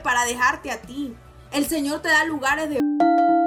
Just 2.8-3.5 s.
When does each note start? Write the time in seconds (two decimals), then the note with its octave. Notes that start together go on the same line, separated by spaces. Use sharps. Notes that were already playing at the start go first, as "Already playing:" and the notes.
Already playing: D4
3.00 E4 F5
3.18 F5
3.29 E4